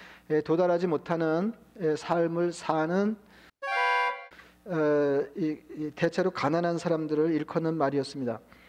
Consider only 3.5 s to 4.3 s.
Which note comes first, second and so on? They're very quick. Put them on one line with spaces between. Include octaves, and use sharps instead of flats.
C#5 G5 F5 B4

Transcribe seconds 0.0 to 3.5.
예, 도달하지 못하는 예, 삶을 사는